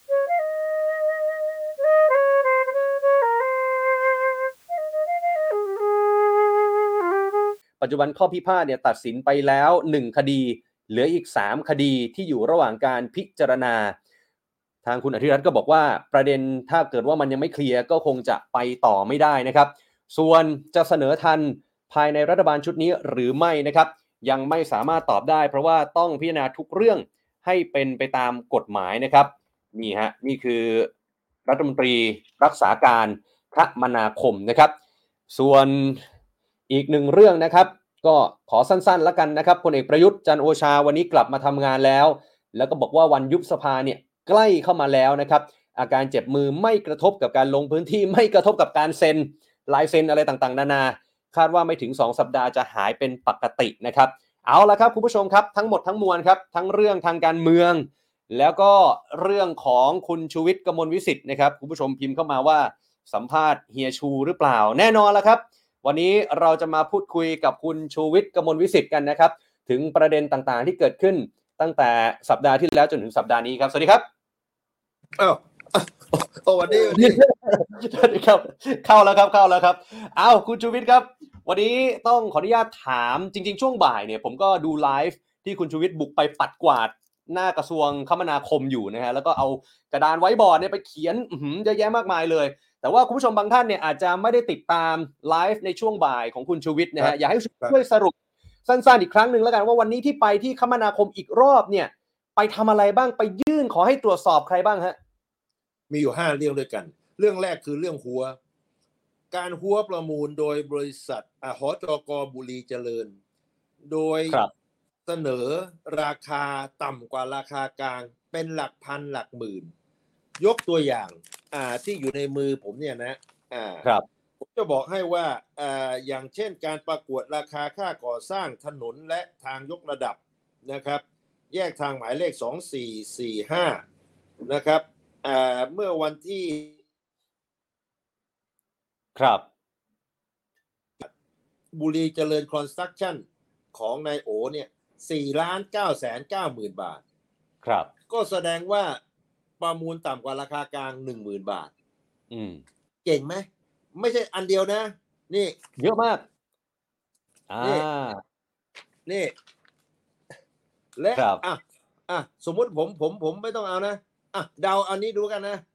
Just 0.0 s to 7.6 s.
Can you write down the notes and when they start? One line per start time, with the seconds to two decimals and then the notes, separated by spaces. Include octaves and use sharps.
0.09 C#5
0.28 F5
0.39 D#5
1.77 C#5
1.84 D#5
2.09 C5
2.14 C#5
2.43 C5
2.66 C5
2.73 C#5
3.01 C#5
3.22 A#4
3.40 C5
4.69 F5
4.77 D#5
4.92 D#5
5.06 F5
5.21 F5
5.35 D#5
5.51 G#4
5.65 G4
5.76 A#4
5.79 G#4
7.00 F4
7.11 G4
7.31 G#4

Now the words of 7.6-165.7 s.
ปัจจุบันข้อพิพาทเนี่ยตัดสินไปแล้ว 1 คดี เหลืออีก 3 คดีที่อยู่ระหว่างการพิจารณา ทางคุณอธิรัตน์ก็บอกว่าประเด็นถ้าเกิดว่ามันยังไม่เคลียร์ก็คงจะไปต่อไม่ได้นะครับส่วนจะเสนอทันภายในรัฐบาลชุดนี้หรือไม่นะครับยังไม่สามารถตอบได้ เพราะว่าต้องพิจารณาทุกเรื่องให้เป็นไปตามกฎหมายนะครับนี่ฮะนี่คือรัฐมนตรีรักษาการคมนาคมนะครับส่วนอีกหนึ่งเรื่องนะครับก็ขอสั้นๆแล้วกันนะครับพลเอกประยุทธ์จันโอชาวันนี้กลับมาทำงานแล้วแล้วก็บอกว่าวันยุบสภาเนี่ยใกล้เข้ามาแล้วนะครับอาการเจ็บมือไม่กระทบกับการลงพื้นที่ไม่กระทบกับการเซ็นลายเซ็นอะไรต่างๆ นานา คาดว่าไม่ถึง 2 สัปดาห์จะหายเป็นปกตินะครับ เอาละครับคุณผู้ชมครับทั้งหมดทั้งมวลครับทั้งเรื่องทางการเมืองแล้วก็เรื่องของคุณชูวิทย์กมลวิสิทธิ์นะครับคุณผู้ชมพิมพ์เข้ามาว่าสัมภาษณ์เฮียชูหรือเปล่าแน่นอนแล้วครับวันนี้เราจะมาพูดคุยกับคุณชูวิทย์กมลวิสิทธิ์กันนะครับถึงประเด็นต่างๆที่เกิดขึ้นตั้งแต่สัปดาห์ที่แล้วจนถึงสัปดาห์นี้ครับสวัสดีครับอ้าวโอ้วันนี้วันนี้สวัสดีครับเข้าแล้วครับเข้าแล้วครับอ้าวคุณชูวิทย์ครับวันนี้ต้องขออนุญาตถามจริง ๆ ช่วงบ่ายเนี่ยผมก็ดูไลฟ์ที่คุณชูวิทย์บุกไปปัดกวาดหน้ากระทรวงคมนาคมอยู่นะฮะแล้วก็เอากระดานไว้บอร์ดเนี่ยไปเขียนอื้อหือเยอะแยะมากมายเลยแต่ว่าคุณผู้ชมบางท่านเนี่ยอาจจะไม่ได้ติดตามไลฟ์ในช่วงบ่ายของคุณชูวิทย์นะครัฮะบอยากให้ครับช่วยสรุปสั้นๆอีกครั้งหนึ่งแล้วกันว่าวันนี้ที่ไปที่คมนาคมอีกรอบเนี่ยไปทำอะไรบ้างไปยื่นขอให้ตรวจสอบใครบ้างฮะมีอยู่ห้าเรื่องด้วยกันเรื่องแรกคือเรื่องหัวการหัวประมูลโดยบริษัทอ่าหอจกบุรีเจริญโดยครับเสนอราคาต่ำกว่าราคากลางเป็นหลักพันหลักหมื่นยกตัวอย่างอ่าที่อยู่ในมือผมเนี่ยนะอ่าครับผมจะบอกให้ว่าอ่าอย่างเช่นการประกวดราคาค่าก่อสร้างถนนและทางยกระดับนะครับแยกทางหมายเลข 2445 นะครับ อ่าเมื่อวันที่ครับบุรีเจริญคอนสตรักชั่นของนายโอเนี่ย 4ล้าน9แสน9หมื่นบาท ครับ ก็แสดงว่า ประมูลต่ำกว่าราคากลาง1 0,000บาท อืมเก่งไหมไม่ใช่อันเดียวนะนี่เยอะมากอ่านี่นี่และครับอะอะสมมุติผมผมผมไม่ต้องเอานะอะเดาอันนี้ดูกันนะ